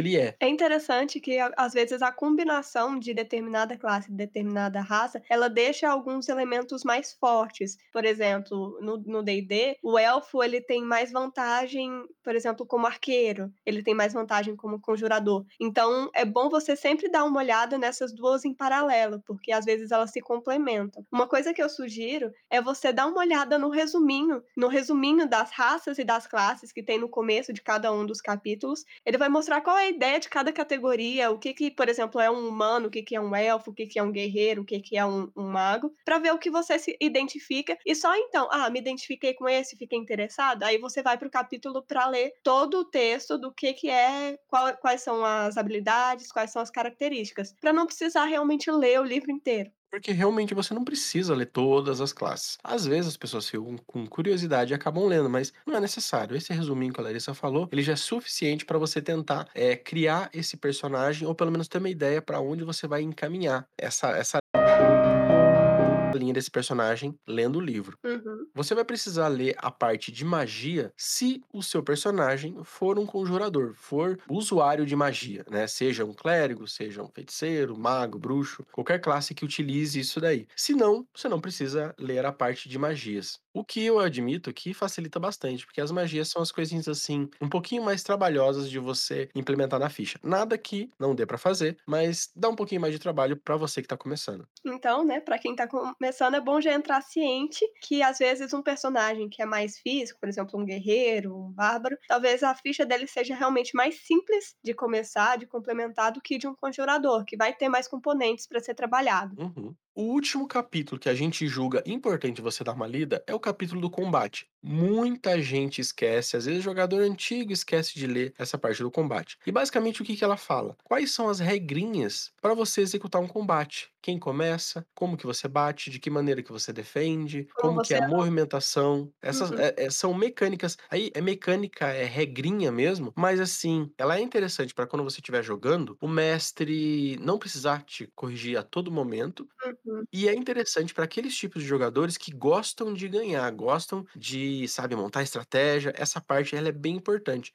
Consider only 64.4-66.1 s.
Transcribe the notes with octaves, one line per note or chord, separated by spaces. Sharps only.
C2 D#5
C3
C2
E3 D#5
C2
C3